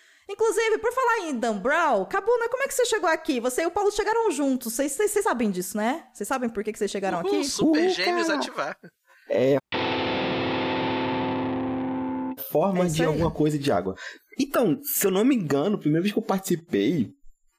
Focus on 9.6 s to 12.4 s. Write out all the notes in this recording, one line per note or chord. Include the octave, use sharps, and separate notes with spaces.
C4 E4 F#4 A4 B4 C5